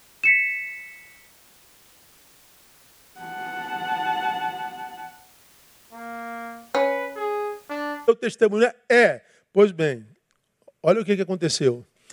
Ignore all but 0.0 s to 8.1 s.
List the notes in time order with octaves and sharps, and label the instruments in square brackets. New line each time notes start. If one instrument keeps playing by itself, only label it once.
[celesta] B6 C#7 E7
[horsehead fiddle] F#5 A5
[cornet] A#3
[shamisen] C#4 [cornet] B4
[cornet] G#4
D4